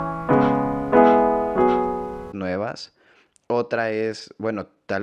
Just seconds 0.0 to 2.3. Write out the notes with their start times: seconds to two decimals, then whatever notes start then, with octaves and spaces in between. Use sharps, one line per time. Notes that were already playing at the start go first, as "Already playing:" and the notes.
Already playing: E3 C#4
0.29 C#3 G#3 B3
0.92 G#3 B3 E4 G#4
1.56 F#3 B3 G#4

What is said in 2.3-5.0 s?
nuevas. Otra es, bueno, tal